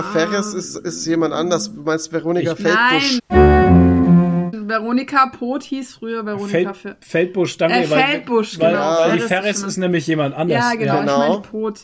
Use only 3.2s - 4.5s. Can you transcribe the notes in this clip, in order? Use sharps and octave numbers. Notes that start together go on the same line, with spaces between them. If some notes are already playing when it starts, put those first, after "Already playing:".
D2 F#4
F2
F3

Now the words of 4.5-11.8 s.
Nein, Veronika Pot hieß früher Veronika Feld, Feldbusch, danke. Äh, Feldbusch, weil, genau. Weil die Ferris ist ist nämlich jemand anders. Ja, genau, Genau. ich meine Pot.